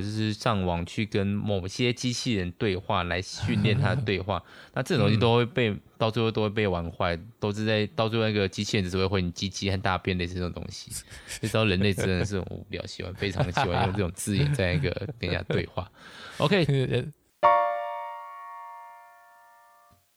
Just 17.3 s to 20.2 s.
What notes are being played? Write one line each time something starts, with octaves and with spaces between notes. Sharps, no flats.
D5 F5 A#5 C#6